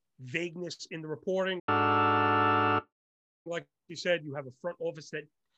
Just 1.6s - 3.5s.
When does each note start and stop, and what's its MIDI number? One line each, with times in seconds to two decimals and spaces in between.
1.68 2.78 44
1.68 2.78 62
1.68 2.78 66
1.68 2.78 69
1.68 2.78 88
1.68 2.78 89